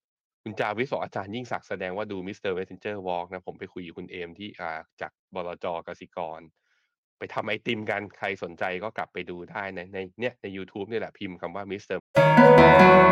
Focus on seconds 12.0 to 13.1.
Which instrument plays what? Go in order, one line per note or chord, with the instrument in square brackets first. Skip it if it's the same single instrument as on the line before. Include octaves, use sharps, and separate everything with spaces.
[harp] D#3 [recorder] C#5
[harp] B3
[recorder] B4
[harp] E2
[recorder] C#5
[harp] F#3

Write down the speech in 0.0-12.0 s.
คุณจาวิสอาจารย์ยิ่งศักดิ์แสดงว่าดู Mr. Messenger Walk นะ ผมไปคุยกับคุณเอมที่ จากบลจกสิกร ไปทำไอติมกัน ใครสนใจก็กลับไปดูได้ในในเนี่ยใน YouTube นี่แหละพิมพ์คำว่า Mr.